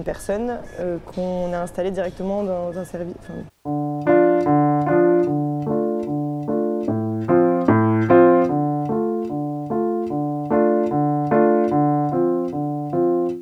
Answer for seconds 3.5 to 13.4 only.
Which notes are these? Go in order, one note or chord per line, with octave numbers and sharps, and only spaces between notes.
D3
F3 D4 F4
D3
F3 D4 F4
D3
A3 D4 F4
D3
A3 D4 F4
A2
F3 C4 F4
A2
F3 C4 F4
D3
A3 F4
D3
A3 F4
D3
A3 D4 F4
D3
A3 D4 F4
D3
F3 C4 F4
D3
F3 C4 F4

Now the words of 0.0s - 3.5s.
personne qu'on a installée directement dans un service,